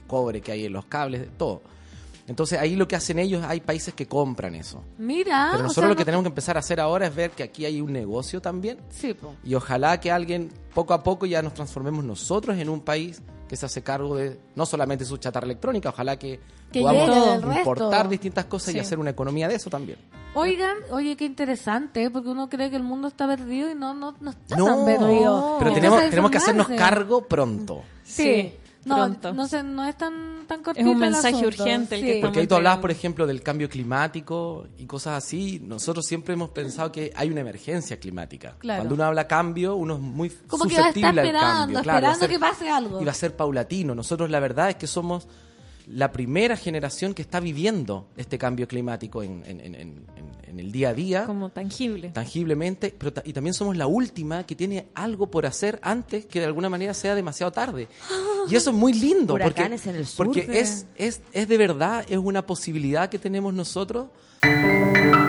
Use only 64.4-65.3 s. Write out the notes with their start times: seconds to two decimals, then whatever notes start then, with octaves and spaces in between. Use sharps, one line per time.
64.43 D3 B6
64.63 G3
64.69 C7
64.82 G3
64.95 B6
65.02 D3
65.13 E6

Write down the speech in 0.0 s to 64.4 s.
cobre que hay en los cables, de todo. Entonces ahí lo que hacen ellos, hay países que compran eso. Mira. Pero o nosotros sea, lo que no- tenemos que empezar a hacer ahora es ver que aquí hay un negocio también Sí, po. y ojalá que alguien poco a poco ya nos transformemos nosotros en un país que se hace cargo de no solamente su chatarra electrónica, ojalá que, Que podamos importar distintas cosas y hacer una economía de eso también. Oigan, oye, qué interesante, porque uno cree que el mundo está perdido y no, no, no está No, tan perdido. pero tenemos, tenemos que hacernos cargo pronto. Sí. Sí, no, pronto. no, sé, no es tan, tan cortito un el mensaje urgente el que Sí. Porque ahí tú hablabas, por ejemplo, del cambio climático y cosas así. Nosotros siempre hemos pensado que hay una emergencia climática. Claro. Cuando uno habla cambio, uno es muy Como que va a estar susceptible al esperando, cambio. claro, va a esperando ser- que pase algo. Y va a ser paulatino. Nosotros la verdad es que somos la primera generación que está viviendo este cambio climático en, en- en- en- en- en el día a día. como tangible. tangiblemente, pero ta- y también somos la última que tiene algo por hacer antes que de alguna manera sea demasiado tarde. Y eso es muy lindo, porque, Huracanes en el sur porque de- es, es, es de verdad, es una posibilidad que tenemos nosotros